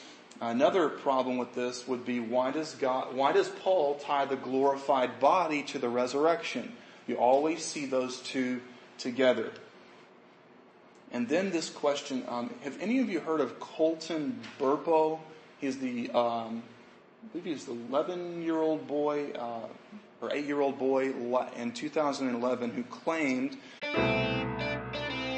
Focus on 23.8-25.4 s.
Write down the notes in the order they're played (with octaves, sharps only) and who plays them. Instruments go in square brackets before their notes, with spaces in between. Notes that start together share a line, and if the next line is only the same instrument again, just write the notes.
[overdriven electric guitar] D4
[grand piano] C2 B2 A3 E4 [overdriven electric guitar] C4
[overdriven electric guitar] D4
D4
C4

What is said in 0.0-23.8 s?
Another problem with this would be why does God, why does Paul tie the glorified body to the resurrection? You always see those two together. And then this question, um, have any of you heard of Colton Burpo? He's the, um, I believe he's the 11 year old boy, uh, or 8 year old boy in 2011 who claimed